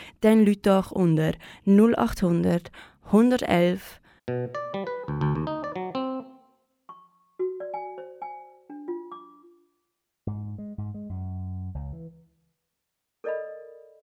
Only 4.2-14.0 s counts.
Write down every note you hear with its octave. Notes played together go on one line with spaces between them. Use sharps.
B2
D5
G3
B4
D2
D2
D#2
D#4
D5
F#3
C4
C#6
F#4
D5
G#5
C5
G#5
D4
F4
D6
G#2
G#3
G#2
G#3
F#2
C#2
E3
A4 A#4 D5 D#5 F5 B5